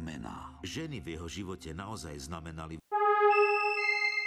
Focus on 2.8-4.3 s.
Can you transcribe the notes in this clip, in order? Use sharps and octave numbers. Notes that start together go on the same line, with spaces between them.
G#4
E7
C7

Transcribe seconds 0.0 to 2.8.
mená. Ženy v jeho živote naozaj znamenali